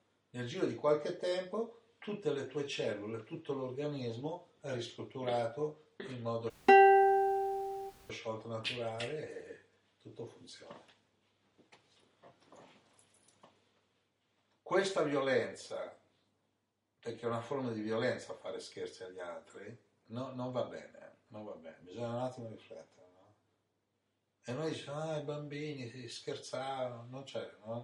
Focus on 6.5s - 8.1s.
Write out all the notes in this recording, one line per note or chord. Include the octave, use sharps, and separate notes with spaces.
G4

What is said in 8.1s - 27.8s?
sciolto naturale e tutto funziona. Questa violenza, perché è una forma di violenza fare scherzi agli altri, no- non va bene, non va bene, bisogna un attimo riflettere. no? E noi diciamo, ah, i bambini si scherzavano, non c'è, no?